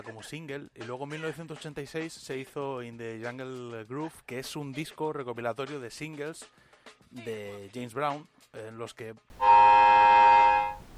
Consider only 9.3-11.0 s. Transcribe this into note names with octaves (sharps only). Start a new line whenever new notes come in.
C5 G#5 A#5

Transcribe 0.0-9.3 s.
como single y luego en 1986 se hizo In the Jungle Groove, que es un disco recopilatorio de singles de James Brown, en los que